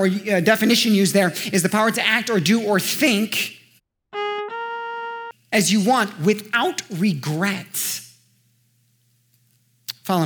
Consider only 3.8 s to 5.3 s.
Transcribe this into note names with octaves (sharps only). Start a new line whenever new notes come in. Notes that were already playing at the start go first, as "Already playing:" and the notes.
G#4
A#4